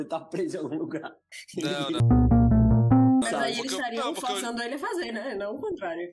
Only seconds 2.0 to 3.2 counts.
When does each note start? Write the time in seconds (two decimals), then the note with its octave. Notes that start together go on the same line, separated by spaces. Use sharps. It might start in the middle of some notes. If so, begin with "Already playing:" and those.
Already playing: A#2
2.10 C2 B3
2.31 A#2 A#3
2.50 B1 A3
2.71 A#2
2.91 A#2 C4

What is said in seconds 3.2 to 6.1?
Mas aí porque eles estariam não, porque eu- forçando ele a fazer, né? Não o contrário.